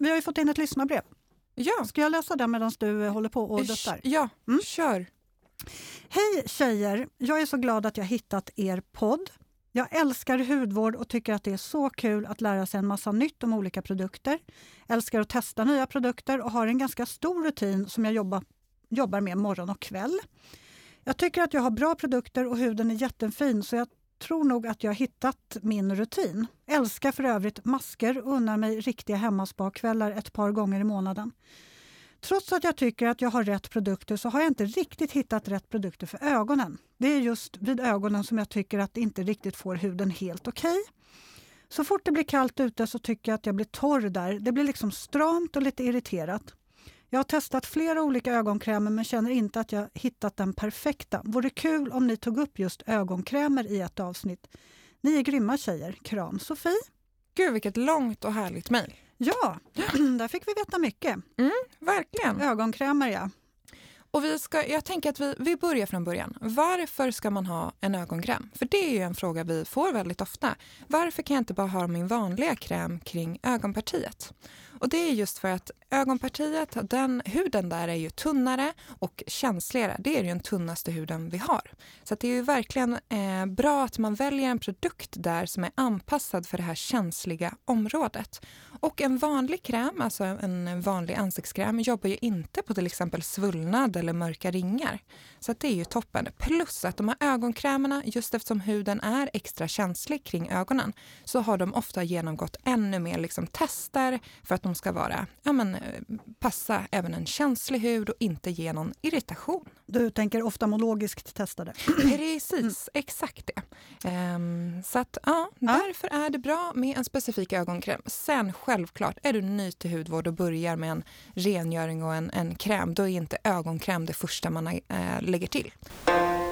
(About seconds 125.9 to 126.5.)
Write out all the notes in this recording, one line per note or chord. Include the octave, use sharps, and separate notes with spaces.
F3